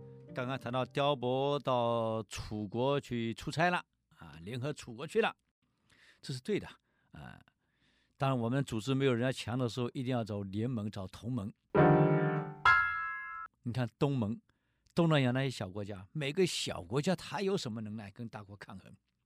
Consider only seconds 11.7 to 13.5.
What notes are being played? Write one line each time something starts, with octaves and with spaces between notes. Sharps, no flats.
D3 D#3 F3 G3
C6 E6 F6 G#6 C7